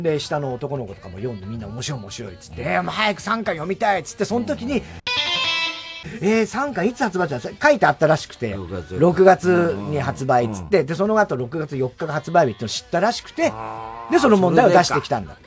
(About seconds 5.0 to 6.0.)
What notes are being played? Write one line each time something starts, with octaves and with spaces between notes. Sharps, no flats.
B4
D4
F4
C5
E4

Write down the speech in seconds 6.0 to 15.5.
えー、3巻いつ発売だった？書いてあったらしくて、6月に発売っつって、で、その後6月4日が発売日って知ったらしくて、で、その問題を出してきたんだ。